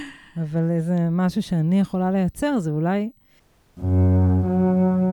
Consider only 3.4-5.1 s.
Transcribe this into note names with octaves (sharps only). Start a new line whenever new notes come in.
F#2
F#3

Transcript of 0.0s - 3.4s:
אבל איזה משהו שאני יכולה לייצר, זה אולי...